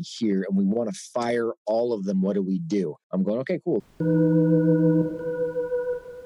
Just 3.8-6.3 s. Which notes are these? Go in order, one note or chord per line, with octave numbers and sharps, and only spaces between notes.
E3 D#4 B4
B4